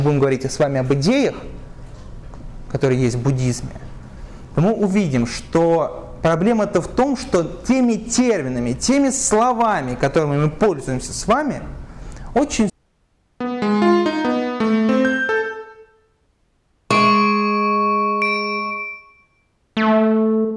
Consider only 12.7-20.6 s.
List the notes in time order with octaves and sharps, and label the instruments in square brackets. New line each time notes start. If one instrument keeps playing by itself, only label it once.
[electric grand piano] B3
G#3
F4
D#4
B3
A3
C4
G6
A4
[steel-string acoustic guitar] G#3 [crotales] C#6 D7
[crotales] D7
[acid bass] A3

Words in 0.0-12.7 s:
будем говорить с вами об идеях, которые есть в буддизме, то мы увидим, что проблема-то в том, что теми терминами, теми словами, которыми мы пользуемся с вами– очень